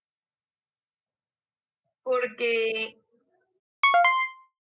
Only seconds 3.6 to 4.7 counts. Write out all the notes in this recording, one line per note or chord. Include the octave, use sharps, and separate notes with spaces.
C#6
F5
C6